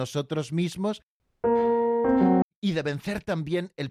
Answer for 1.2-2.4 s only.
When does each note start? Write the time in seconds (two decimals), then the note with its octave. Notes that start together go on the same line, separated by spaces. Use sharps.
1.44 A#3
2.04 C4
2.20 F#3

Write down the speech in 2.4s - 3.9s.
y de vencer también el